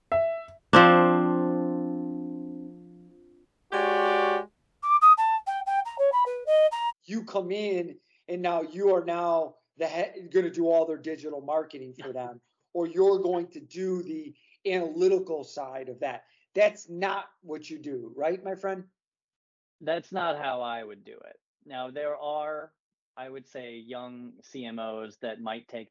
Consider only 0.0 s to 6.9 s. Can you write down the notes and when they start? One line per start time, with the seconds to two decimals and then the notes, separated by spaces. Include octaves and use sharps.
0.12 E5
0.73 F3 C4 D4
3.72 G#3 F#4 G4 C#5 D5
4.83 D6
5.01 D#6
5.17 A5
5.47 G5
5.66 G5
5.85 A#5
5.98 C#5
6.12 B5
6.26 B4
6.46 D#5
6.71 A#5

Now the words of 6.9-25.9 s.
you come in and now you are now the going to do all their digital marketing for them, or you're going to do the analytical side of that. That's not what you do, right, my friend? That's not how I would do it. Now, there are, I would say, young CMOs that might take